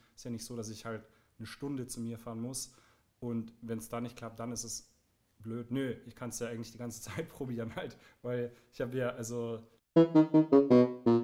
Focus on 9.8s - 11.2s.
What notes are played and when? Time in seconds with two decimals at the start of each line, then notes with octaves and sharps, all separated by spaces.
9.96 E3
10.15 D#3
10.34 D#3
10.52 C#3
10.70 B2
11.06 A#2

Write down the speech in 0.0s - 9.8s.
Ist ja nicht so, dass ich halt eine Stunde zu mir fahren muss und wenn es da nicht klappt, dann ist es blöd. Nö, ich kann es ja eigentlich die ganze Zeit probieren halt, weil ich habe ja, also